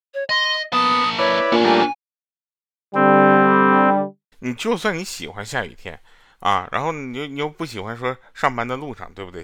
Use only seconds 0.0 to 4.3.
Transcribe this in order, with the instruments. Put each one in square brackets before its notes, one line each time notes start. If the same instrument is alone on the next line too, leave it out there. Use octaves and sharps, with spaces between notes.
[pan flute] C#5
[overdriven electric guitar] D#5 [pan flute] C6
[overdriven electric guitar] A#3 A5 [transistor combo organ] B3 [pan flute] D#6
[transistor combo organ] E4 B4 D5 [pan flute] C#5
[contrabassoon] A#2 [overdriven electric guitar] C#4 D4
[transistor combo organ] G3 A3 A#3 [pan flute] G#5
[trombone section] D3 G3 [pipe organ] C4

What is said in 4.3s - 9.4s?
你就算你喜欢下雨天，啊，然后你又你又不喜欢说上班的路上，对不对？